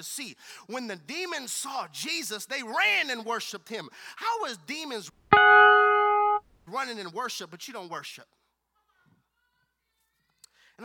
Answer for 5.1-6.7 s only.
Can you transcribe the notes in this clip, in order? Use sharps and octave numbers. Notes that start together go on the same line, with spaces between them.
G#4 F#5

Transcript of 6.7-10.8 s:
running in worship, but you don't worship? And